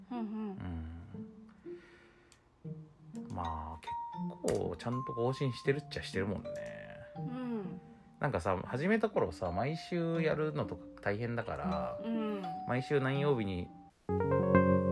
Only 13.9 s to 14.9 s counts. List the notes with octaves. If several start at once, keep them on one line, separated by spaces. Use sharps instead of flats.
F#2 G#4
A#4
C#3
C5
F#3 C#5
F#2 C5